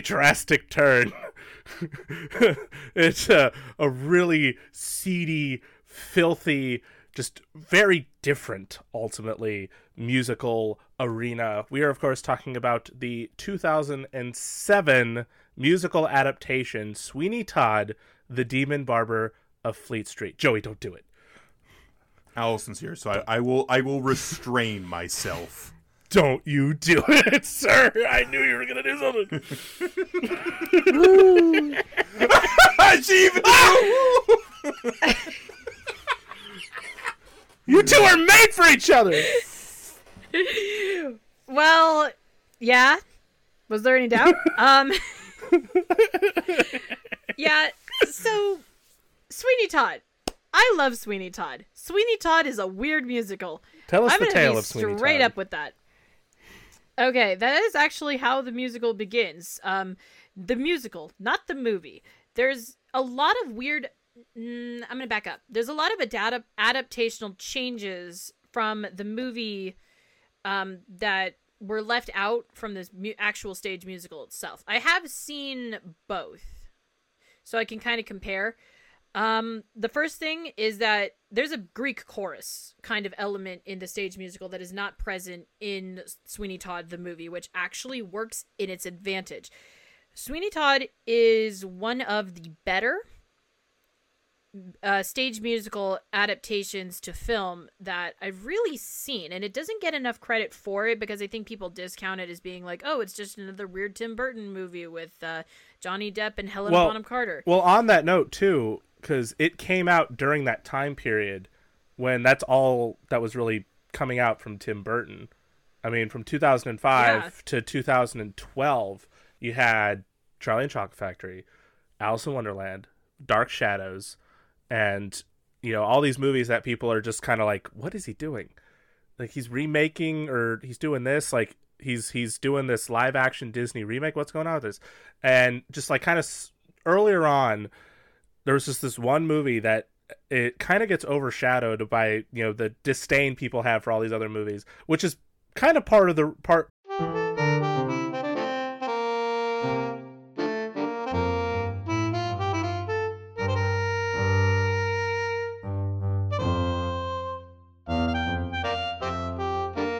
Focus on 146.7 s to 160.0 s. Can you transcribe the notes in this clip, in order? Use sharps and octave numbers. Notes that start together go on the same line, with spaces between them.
G4
E3
A4
D3 A#4
G4
C3
E4
C4
D4
F3 A3 C4
C4
A#3
C3
D3 F3 A3
D3 G3 A#3
C4
F2 A#3
G2
A2 E4
F4
G2
G4
E4
F4
A4
G2 A#4
C5
A#4
G2
G2
G2
D5
F2 C5
E2 F5
F5
G5
F2
G5
A#4 D5 F5
F2 G4 C5 E5
G4
D3 G3 A#3